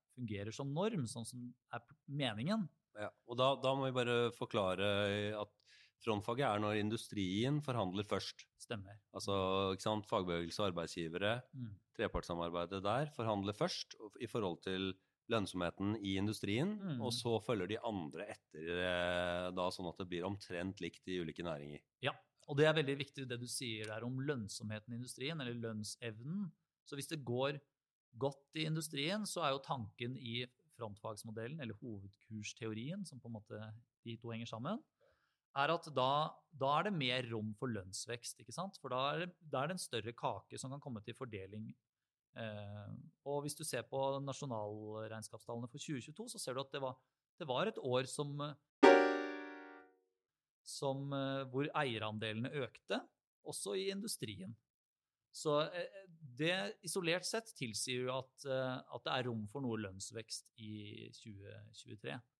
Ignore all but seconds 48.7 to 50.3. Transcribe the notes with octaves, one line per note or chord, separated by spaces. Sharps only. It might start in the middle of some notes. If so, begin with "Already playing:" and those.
D4 F#4 G4 A#4 C#5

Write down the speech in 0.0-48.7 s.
fungerer som norm, sånn som er meningen? Ja, og da, da må vi bare forklare at frontfaget er når industrien forhandler først. Stemmer. Altså ikke sant, fagbevegelse og arbeidsgivere, Mm. trepartssamarbeidet der, forhandler først i forhold til lønnsomheten i industrien, Mm. og så følger de andre etter eh, da, sånn at det blir omtrent likt i ulike næringer. Ja, og det er veldig viktig det du sier der om lønnsomheten i industrien, eller lønnsevnen. Så hvis det går godt i industrien, så er jo tanken i frontfagsmodellen, eller hovedkursteorien, som på en måte de to henger sammen, er at da, da er det mer rom for lønnsvekst, ikke sant? For da er, det, da er det en større kake som kan komme til fordeling. Eh, og hvis du ser på nasjonalregnskapstallene for 2022, så ser du at det var, det var et år som,